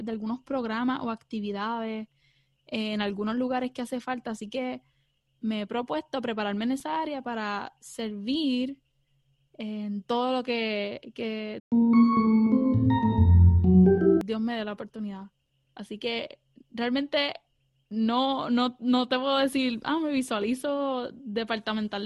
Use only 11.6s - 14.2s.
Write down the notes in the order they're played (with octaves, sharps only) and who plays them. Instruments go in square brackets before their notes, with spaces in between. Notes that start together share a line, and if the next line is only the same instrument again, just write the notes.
[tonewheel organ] A#3
C#6
A3
C4
A2
A#5
A3
F2
F#3
G4
E4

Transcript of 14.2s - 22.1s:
Dios me dé la oportunidad. Así que realmente no, no, no te puedo decir, ah, me visualizo departamental